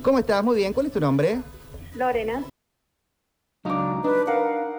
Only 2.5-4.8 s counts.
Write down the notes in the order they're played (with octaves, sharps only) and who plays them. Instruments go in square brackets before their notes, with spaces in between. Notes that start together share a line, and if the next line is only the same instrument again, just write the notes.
[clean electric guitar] C#2 F#3 F5 [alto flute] D4 [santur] D#4 D6
[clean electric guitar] D4 [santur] D#4 [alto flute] B4
[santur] A#4 F#5 [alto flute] F5